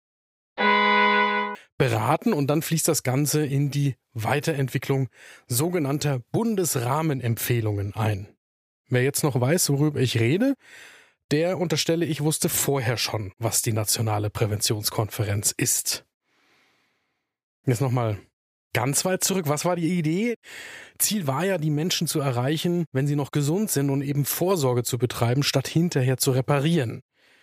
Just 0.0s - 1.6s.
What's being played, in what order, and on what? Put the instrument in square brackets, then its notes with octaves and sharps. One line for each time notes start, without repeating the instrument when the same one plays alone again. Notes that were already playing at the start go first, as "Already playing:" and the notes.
[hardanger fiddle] G#3 B4